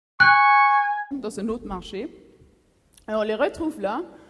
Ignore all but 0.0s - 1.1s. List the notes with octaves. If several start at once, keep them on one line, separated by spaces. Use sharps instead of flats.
G#5 C#6 F#6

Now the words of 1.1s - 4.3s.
dans un autre marché. Et on les retrouve là.